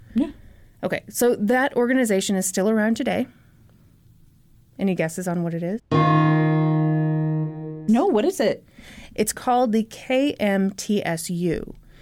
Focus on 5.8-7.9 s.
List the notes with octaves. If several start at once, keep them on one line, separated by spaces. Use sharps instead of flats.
D#3 F4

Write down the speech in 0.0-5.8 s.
Yeah. Okay, so that organization is still around today. Any guesses on what it is?